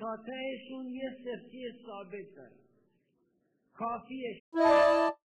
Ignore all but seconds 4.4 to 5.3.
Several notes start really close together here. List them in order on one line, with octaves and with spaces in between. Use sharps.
E4 D#5 A5 D5